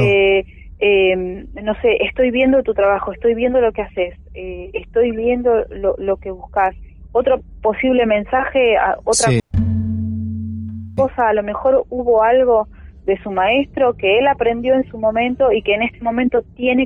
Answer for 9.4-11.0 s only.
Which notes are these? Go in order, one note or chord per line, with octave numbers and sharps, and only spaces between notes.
F#2 A3